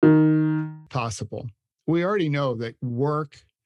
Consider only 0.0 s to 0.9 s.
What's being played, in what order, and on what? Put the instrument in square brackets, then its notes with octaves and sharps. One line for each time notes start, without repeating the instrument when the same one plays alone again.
[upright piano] D#3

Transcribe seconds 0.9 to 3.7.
possible. We already know that work